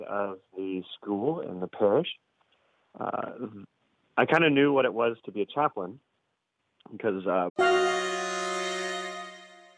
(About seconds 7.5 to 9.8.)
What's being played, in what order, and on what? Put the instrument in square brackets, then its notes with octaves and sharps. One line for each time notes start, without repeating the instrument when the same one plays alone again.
[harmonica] F#3 F4 D#5 [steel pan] F#4 F5